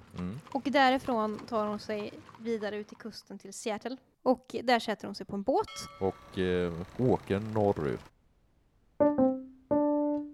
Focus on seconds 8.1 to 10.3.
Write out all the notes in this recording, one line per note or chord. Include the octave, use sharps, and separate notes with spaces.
D4
C4
D4